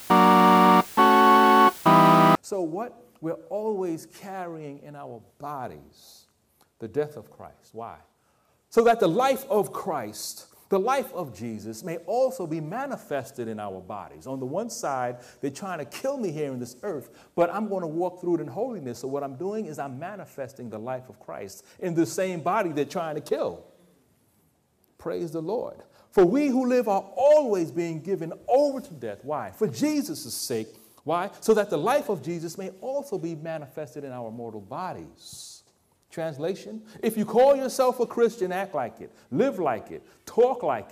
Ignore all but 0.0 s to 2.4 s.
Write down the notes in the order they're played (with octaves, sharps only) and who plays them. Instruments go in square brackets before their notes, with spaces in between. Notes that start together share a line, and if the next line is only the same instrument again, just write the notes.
[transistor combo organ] F#3 A#3 D4
A3 C#4 F#4
E3 G3 B3 D#4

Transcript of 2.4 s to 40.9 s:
So, what? We're always carrying in our bodies the death of Christ. Why? So that the life of Christ the life of Jesus may also be manifested in our bodies. On the one side, they're trying to kill me here in this earth, but I'm going to walk through it in holiness. So, what I'm doing is I'm manifesting the life of Christ in the same body they're trying to kill. Praise the Lord. For we who live are always being given over to death. Why? For Jesus' sake. Why? So that the life of Jesus may also be manifested in our mortal bodies. Translation If you call yourself a Christian, act like it, live like it, talk like